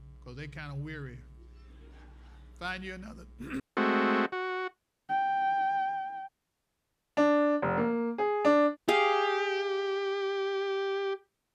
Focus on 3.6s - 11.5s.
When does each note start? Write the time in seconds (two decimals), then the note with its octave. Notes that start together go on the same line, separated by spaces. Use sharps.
3.77 G#3 A3 C4 F#4
4.32 F#4
5.09 G5
7.17 D4
7.62 F1
7.77 A#3
8.18 G#4
8.45 D4
8.88 G4 G#4 F5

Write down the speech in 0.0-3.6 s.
because they kind of weary. Find you another,